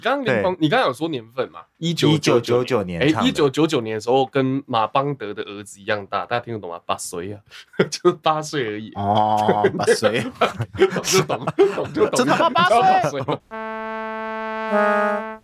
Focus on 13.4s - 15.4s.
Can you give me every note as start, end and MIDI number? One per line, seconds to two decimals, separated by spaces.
13.53 15.34 57
14.69 15.16 56